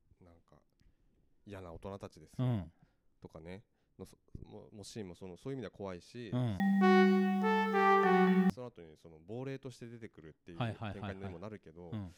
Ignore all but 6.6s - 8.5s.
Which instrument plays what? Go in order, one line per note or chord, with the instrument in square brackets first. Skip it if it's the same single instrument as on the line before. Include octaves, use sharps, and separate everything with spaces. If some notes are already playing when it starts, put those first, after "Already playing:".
Already playing: [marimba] G3
[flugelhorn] F#4
A4
G4
[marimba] F#3 [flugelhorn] F#4
[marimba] G3